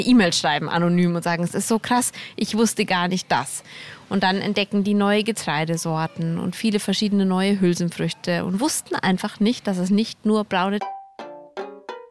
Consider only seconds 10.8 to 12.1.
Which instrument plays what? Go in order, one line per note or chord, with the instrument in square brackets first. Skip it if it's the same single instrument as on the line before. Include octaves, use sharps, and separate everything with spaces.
[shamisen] G5 B5
D3 F3 D4
G3 C#4 G#4
A#4 B4